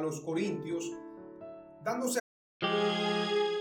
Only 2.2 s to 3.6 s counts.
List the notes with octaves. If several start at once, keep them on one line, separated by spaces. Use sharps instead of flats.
F3 G#3 G4 G#4 G#6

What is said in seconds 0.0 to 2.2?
los Corintios, dándose